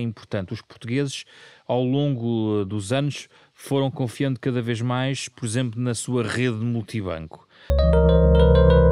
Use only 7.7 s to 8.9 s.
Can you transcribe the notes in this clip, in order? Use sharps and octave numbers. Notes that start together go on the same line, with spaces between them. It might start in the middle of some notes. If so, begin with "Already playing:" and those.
Already playing: C#2 C#5
E3 D#5
A#4
E3
C5
C#2
A#4
C3 B4
C5
E3
B4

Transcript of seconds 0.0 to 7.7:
importante. Os portugueses, ao longo dos anos, foram confiando cada vez mais, por exemplo, na sua rede multibanco.